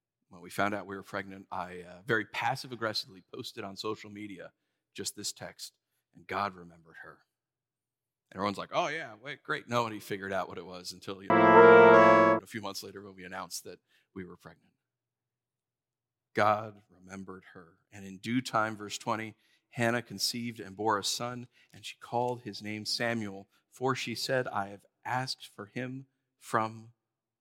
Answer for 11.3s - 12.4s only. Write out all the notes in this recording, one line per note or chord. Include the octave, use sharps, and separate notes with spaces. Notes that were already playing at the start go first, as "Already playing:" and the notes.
Already playing: A2 F3 A#3 E4
A#4
C#5